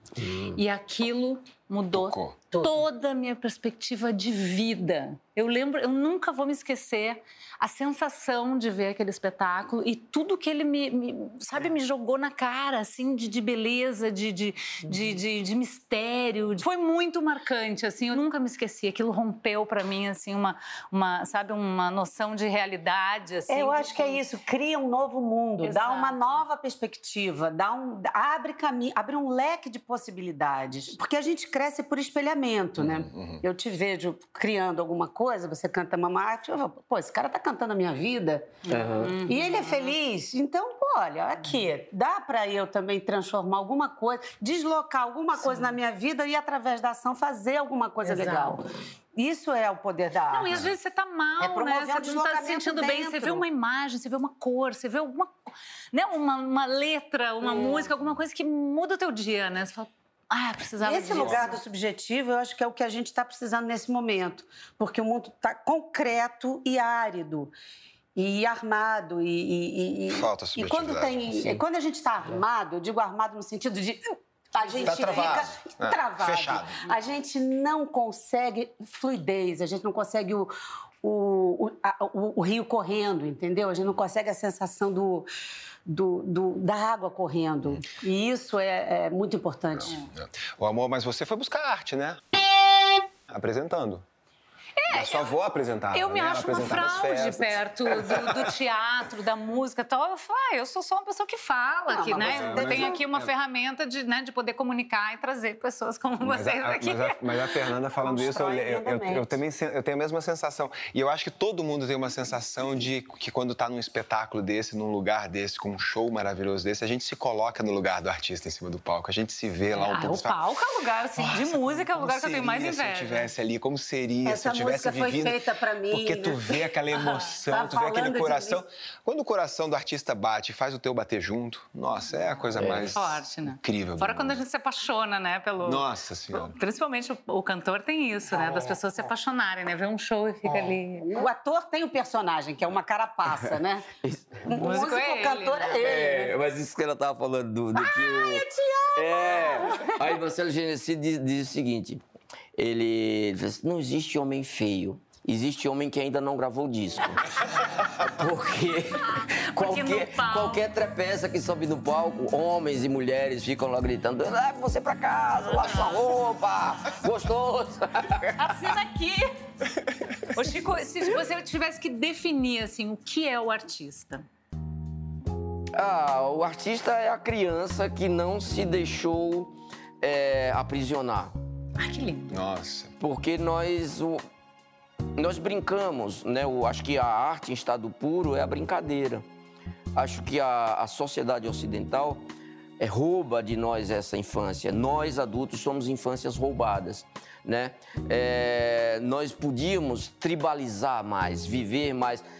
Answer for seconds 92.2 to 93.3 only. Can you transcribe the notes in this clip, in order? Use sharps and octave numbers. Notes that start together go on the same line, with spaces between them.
G4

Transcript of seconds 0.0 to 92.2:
Hum. E aquilo mudou Tocou. toda a minha perspectiva de vida. Eu lembro, eu nunca vou me esquecer a sensação de ver aquele espetáculo e tudo que ele me, me sabe, me jogou na cara, assim, de, de beleza, de, de, de, de, de mistério. Foi muito marcante, assim, eu nunca me esqueci. Aquilo rompeu para mim, assim, uma, uma, sabe, uma noção de realidade, assim. É, eu acho que é isso, cria um novo mundo, Exato. dá uma nova perspectiva, dá um, abre caminho, abre um leque de possibilidades. Porque a gente cresce por espelhamento, né? Uhum. uhum. Eu te vejo criando alguma coisa, você canta mamá, eu falo, pô, esse cara tá cantando a minha vida. Uhum. E ele é feliz. Então, pô, olha, aqui, dá para eu também transformar alguma coisa, deslocar alguma Sim. coisa na minha vida e, através da ação, fazer alguma coisa Exato. legal. Isso é o poder da arte. Não, e às vezes você tá mal, é né? Você não tá se sentindo dentro. bem. Você vê uma imagem, você vê uma cor, você vê alguma, né? uma, uma letra, uma é. música, alguma coisa que muda o teu dia, né? Você fala, ah, precisava Esse lugar do subjetivo, eu acho que é o que a gente está precisando nesse momento, porque o mundo está concreto e árido e armado e, e, e falta e quando tem quando a gente está armado, eu digo armado no sentido de a gente tá travado. fica é, travado. Fechado. A gente não consegue fluidez, a gente não consegue o, o, o, a, o, o rio correndo, entendeu? A gente não consegue a sensação do do, do, da água correndo. E isso é, é muito importante. O amor, mas você foi buscar arte, né?